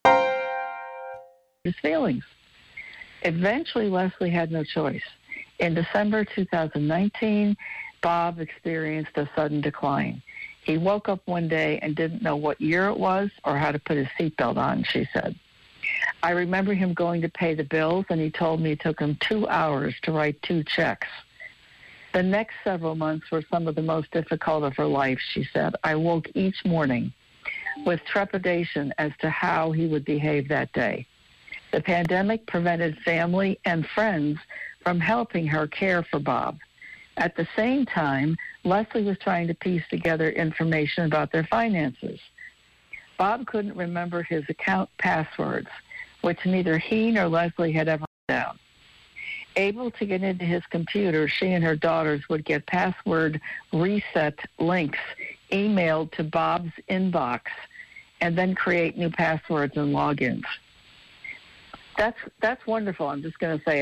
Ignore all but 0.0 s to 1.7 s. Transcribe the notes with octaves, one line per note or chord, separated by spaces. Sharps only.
C5 F5 G5 A#5